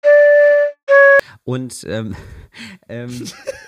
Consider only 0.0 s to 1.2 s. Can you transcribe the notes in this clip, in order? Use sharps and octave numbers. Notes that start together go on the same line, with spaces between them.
D5
C#5